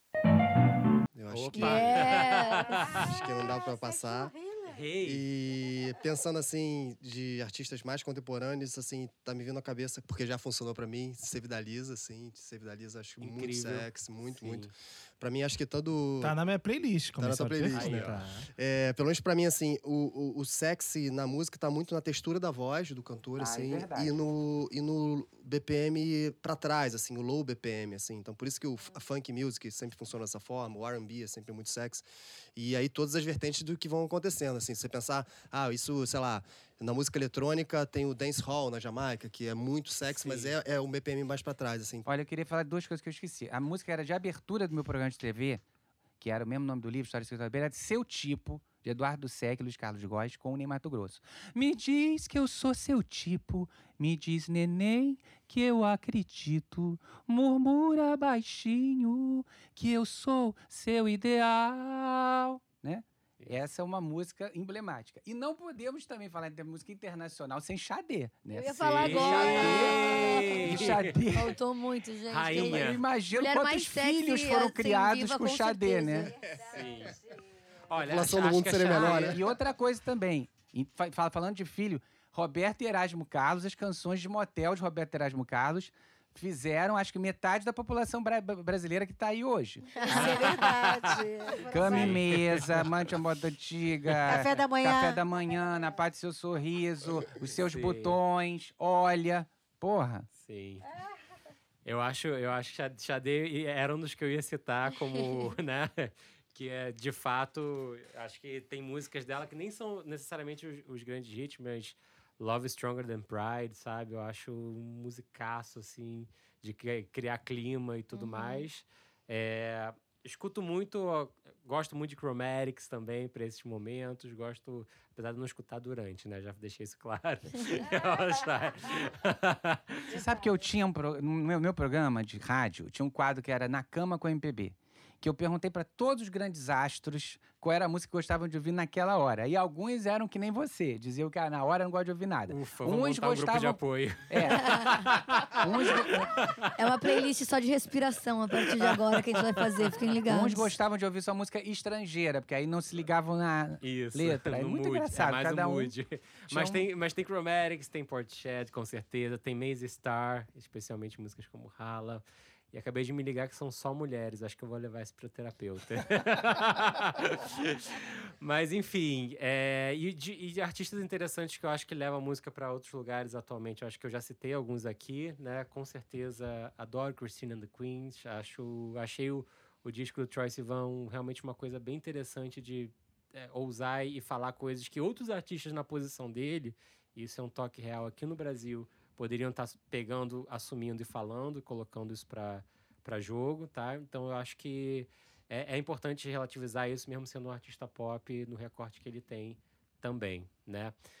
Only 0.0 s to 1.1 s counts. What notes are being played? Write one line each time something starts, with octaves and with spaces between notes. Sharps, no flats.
D#5
G2 E3 A3 D5
F5
B2 F#3 B3 D4
D3 F#3 A3